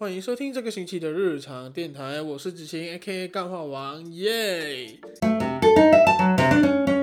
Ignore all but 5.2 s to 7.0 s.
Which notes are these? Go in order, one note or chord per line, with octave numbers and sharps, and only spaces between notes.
A3
C3
A4
D#4
E5
A5
F#3
C3
D4
C#4
C#4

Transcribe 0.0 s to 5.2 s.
欢迎收听这个星期的日常电台，我是子晴，A.K.A. 干话王，耶！